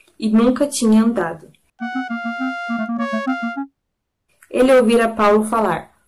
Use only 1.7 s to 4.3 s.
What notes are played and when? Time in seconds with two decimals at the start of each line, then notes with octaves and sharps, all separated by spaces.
1.80 A#3 F#5
1.95 C4
2.10 A#3 F5
2.25 A#3
2.40 C4
2.69 A#3
2.79 A3
2.88 A#3
2.99 A#3 C#5
3.13 A3
3.27 C4 F5
3.43 A#3
3.57 C#4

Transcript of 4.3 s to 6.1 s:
Ele ouvira Paulo falar.